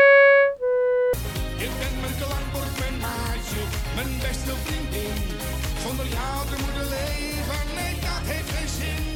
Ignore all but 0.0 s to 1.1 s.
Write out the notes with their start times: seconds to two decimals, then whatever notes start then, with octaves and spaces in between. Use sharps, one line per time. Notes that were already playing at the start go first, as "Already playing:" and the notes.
Already playing: C#5
0.60 B4